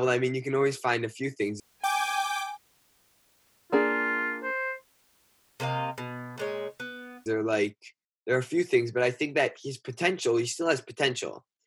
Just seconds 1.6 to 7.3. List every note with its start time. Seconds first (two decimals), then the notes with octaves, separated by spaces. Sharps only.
1.84 G5 G#5 D6
3.72 A#3 D4 F4 G#4
4.43 C5
5.60 C3 A#3 D#5 F5
5.98 B2
6.38 A#2 G#3 C#5
6.80 B3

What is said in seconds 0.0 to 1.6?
Well, I mean, you can always find a few things.